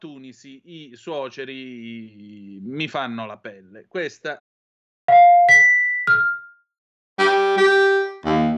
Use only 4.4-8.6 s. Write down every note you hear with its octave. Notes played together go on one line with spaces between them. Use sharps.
F5
B6
F6
G3
G4
D#2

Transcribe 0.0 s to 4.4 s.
Tunisi i suoceri mi fanno la pelle. Questa